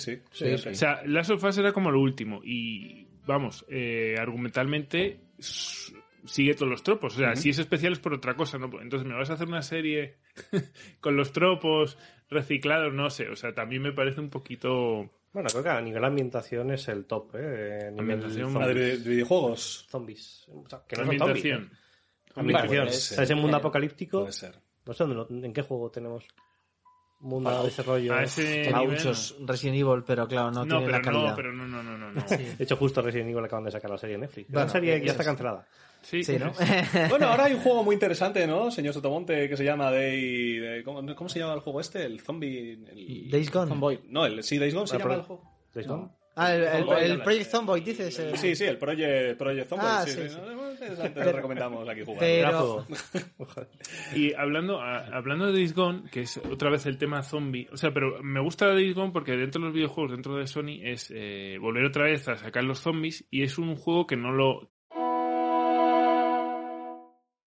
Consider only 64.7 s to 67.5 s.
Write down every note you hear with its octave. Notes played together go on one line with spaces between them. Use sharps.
B3 E4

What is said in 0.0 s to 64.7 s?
Sí, sí. Sí, sí. O sea, las sofás era como lo último y vamos, eh, argumentalmente sigue todos los tropos. O sea, si es especial es por otra cosa, ¿no? Entonces me vas a hacer una serie con los tropos reciclados, no sé. O sea, también me parece un poquito... Bueno, creo que a nivel ambientación es el top, ¿eh? A nivel Ambientación, de, videojuegos. zombies. O sea, que no son zombies. ambientación. Ambientación. O sea, ser. ese mundo apocalíptico. Puede ser. No sé dónde- en qué juego tenemos mundo de desarrollo. A ese muchos Resident Evil, pero claro, no, No, tiene la pero calidad. no, pero no, no, no, no. no. De hecho, justo Resident Evil acaban de sacar la serie en Netflix. Bueno, la serie ya ya está es. cancelada. Sí, Sí, ¿no? Bueno, ahora hay un juego muy interesante, ¿no, señor Sotomonte, que se llama Day... de- ¿cómo, cómo se llama el juego este? El zombie... el- Days Gone. No, el, sí, Days Gone se llama el juego. ¿Days Gone? Ah, el, el- Zomboid, el. Project Zomboid, dices. eh. Sí, sí, el Project, Project Zombie. Ah, sí, sí, sí, lo recomendamos aquí jugar. Pero-. Y hablando, a- hablando de Days Gone, que es otra vez el tema zombie, o sea, pero me gusta Days Gone porque dentro de los videojuegos, dentro de Sony, es eh, volver otra vez a sacar los zombies y es un juego que no lo,